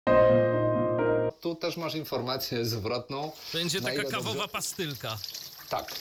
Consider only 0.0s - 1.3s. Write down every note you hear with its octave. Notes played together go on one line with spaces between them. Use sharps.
A#2 C5 D#5
A#2
D#4
A#2
D#4 A#4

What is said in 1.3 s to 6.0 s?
tu też masz informację zwrotną. Będzie taka kawowa dobrze- pastylka. Tak,